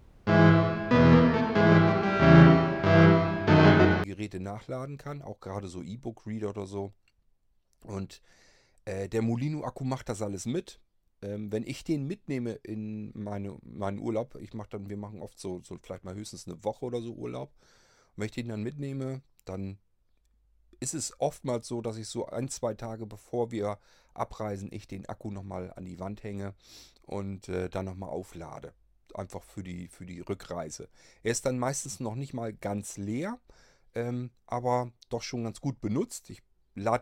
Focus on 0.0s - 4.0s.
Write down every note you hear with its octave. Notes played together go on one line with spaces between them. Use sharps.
G#2 E3
E2 B2 B3
A#3
A3
G#2 E3 G#3
G3
G3
G3
E2 C#3 E3
G2 E3
F#2 D#3 A3
G#3
F#3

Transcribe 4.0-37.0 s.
Geräte nachladen kann. Auch gerade so E-Book-Reader oder so. Und äh, der Molino-Akku macht das alles mit. Ähm, wenn ich den mitnehme in meine, meinen Urlaub, ich mache dann, wir machen oft so, so vielleicht mal höchstens eine Woche oder so Urlaub. wenn ich den dann mitnehme, dann ist es oftmals so, dass ich so ein, zwei Tage bevor wir abreisen, ich den Akku nochmal an die Wand hänge und äh, dann nochmal auflade. Einfach für die, für die Rückreise. Er ist dann meistens noch nicht mal ganz leer, ähm, aber doch schon ganz gut benutzt. Ich lade